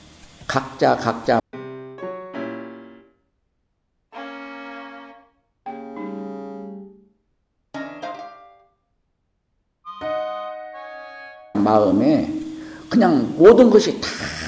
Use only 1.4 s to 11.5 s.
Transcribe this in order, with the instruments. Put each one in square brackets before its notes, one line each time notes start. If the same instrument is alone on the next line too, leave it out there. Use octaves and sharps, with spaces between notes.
[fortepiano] C3 G3
F#3 C#5
A#2 G3 C#4 E4
[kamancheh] A#3 C#4
[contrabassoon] C#3 [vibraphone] A#3 G4 [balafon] G5
[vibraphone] G3 A3 G4 [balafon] D#4
[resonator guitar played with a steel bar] E2 C#4 D4 D#5 A#5
A2 G#3 D#4 C5 F5 A#5
G4 F5
[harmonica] C6 D#6
[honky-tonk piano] D#4 F#5 [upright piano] D#5
[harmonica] C#5 G#5